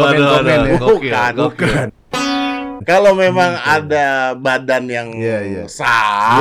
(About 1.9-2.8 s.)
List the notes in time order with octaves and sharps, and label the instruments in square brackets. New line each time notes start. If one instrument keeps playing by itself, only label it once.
[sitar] B3 [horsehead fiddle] C#4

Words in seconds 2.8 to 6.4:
Kalau memang ada badan yang Iya, iya. sah